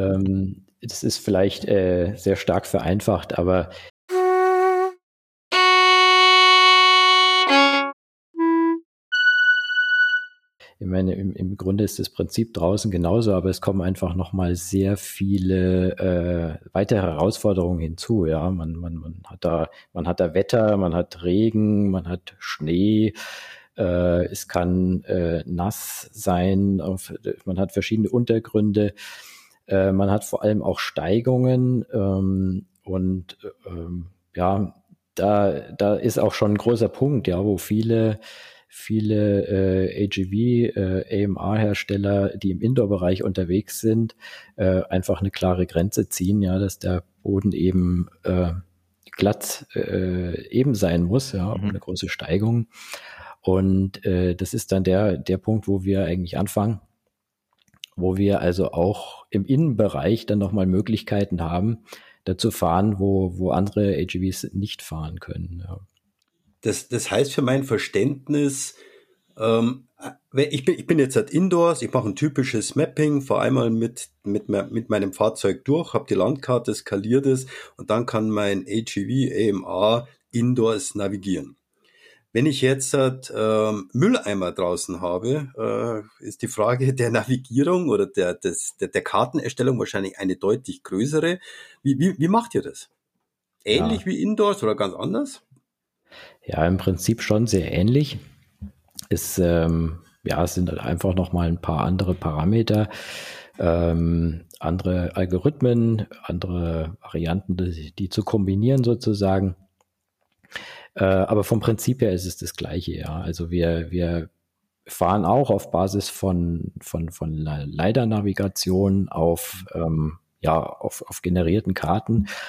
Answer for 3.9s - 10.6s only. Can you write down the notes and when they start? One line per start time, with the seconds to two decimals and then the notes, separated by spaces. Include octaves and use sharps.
4.11 F#4
5.52 F#4
7.49 C#4
8.37 E4
9.12 F#6